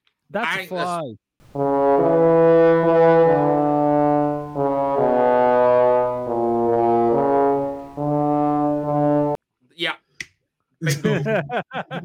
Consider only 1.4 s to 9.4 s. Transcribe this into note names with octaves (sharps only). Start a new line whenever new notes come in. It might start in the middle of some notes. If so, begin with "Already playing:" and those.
C#3
E3
E3
D3
C#3
B2
A#2
A#2
C#3
D3
D3